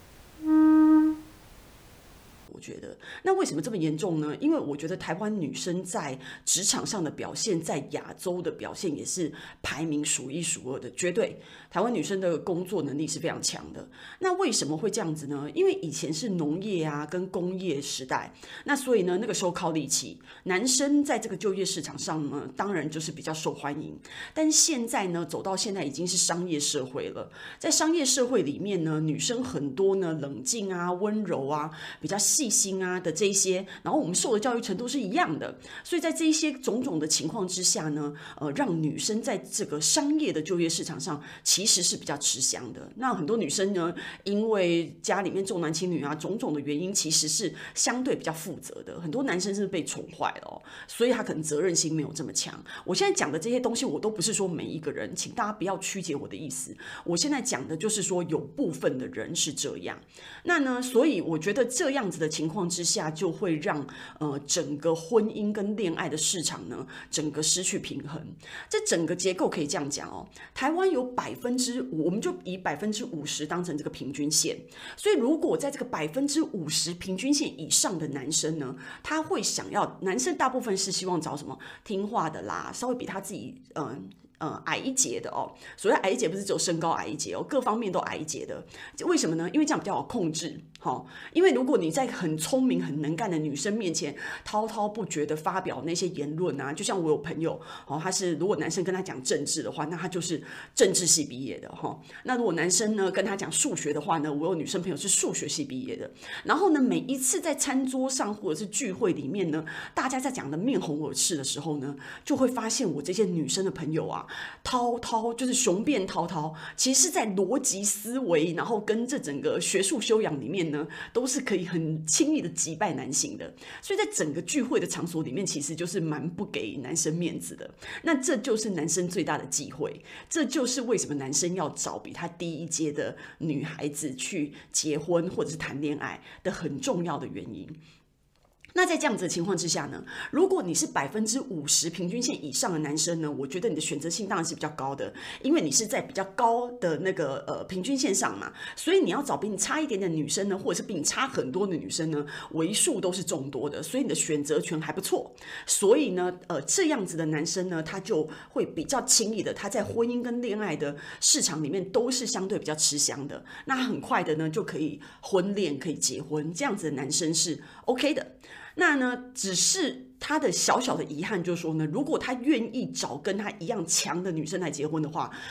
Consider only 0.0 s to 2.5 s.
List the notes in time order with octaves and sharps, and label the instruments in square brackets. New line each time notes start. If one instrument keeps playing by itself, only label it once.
[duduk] D#4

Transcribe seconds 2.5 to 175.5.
我觉得，那为什么这么严重呢？因为我觉得台湾女生在职场上的表现，在亚洲的表现也是排名数一数二的。绝对，台湾女生的工作能力是非常强的。那为什么会这样子呢？因为以前是农业啊跟工业时代，那所以呢，那个时候靠力气，男生在这个就业市场上呢，当然就是比较受欢迎。但现在呢，走到现在已经是商业社会了。在商业社会里面呢，女生很多呢，冷静啊、温柔啊、比较细心啊的这些，然后我们受的教育程度是一样的，所以在这一些种种的情况之下呢，呃，让女生在这个商业的就业市场上其实是比较吃香的。那很多女生呢，因为家里面重男轻女啊，种种的原因，其实是相对比较负责的。很多男生是被宠坏了哦，所以他可能责任心没有这么强。我现在讲的这些东西，我都不是说每一个人，请大家不要曲解我的意思。我现现在讲的就是说，有部分的人是这样，那呢，所以我觉得这样子的情况之下，就会让呃整个婚姻跟恋爱的市场呢，整个失去平衡。这整个结构可以这样讲哦，台湾有百分之五，我们就以百分之五十当成这个平均线。所以如果在这个百分之五十平均线以上的男生呢，他会想要，男生大部分是希望找什么听话的啦，稍微比他自己嗯。嗯，矮一截的哦。所谓矮一截，不是只有身高矮一截哦，各方面都矮一截的。为什么呢？因为这样比较好控制。好，因为如果你在很聪明、很能干的女生面前滔滔不绝的发表那些言论啊，就像我有朋友哦，他是如果男生跟他讲政治的话，那他就是政治系毕业的哈。那如果男生呢跟他讲数学的话呢，我有女生朋友是数学系毕业的。然后呢，每一次在餐桌上或者是聚会里面呢，大家在讲的面红耳赤的时候呢，就会发现我这些女生的朋友啊。滔滔就是雄辩滔滔，其实是在逻辑思维，然后跟这整个学术修养里面呢，都是可以很轻易的击败男性的。所以在整个聚会的场所里面，其实就是蛮不给男生面子的。那这就是男生最大的忌讳，这就是为什么男生要找比他低一阶的女孩子去结婚或者是谈恋爱的很重要的原因。那在这样子的情况之下呢，如果你是百分之五十平均线以上的男生呢，我觉得你的选择性当然是比较高的，因为你是在比较高的那个呃平均线上嘛，所以你要找比你差一点点的女生呢，或者是比你差很多的女生呢，为数都是众多的，所以你的选择权还不错。所以呢，呃，这样子的男生呢，他就会比较轻易的，他在婚姻跟恋爱的市场里面都是相对比较吃香的，那很快的呢就可以婚恋，可以结婚，这样子的男生是 OK 的。那呢，只是他的小小的遗憾就是说呢，如果他愿意找跟他一样强的女生来结婚的话，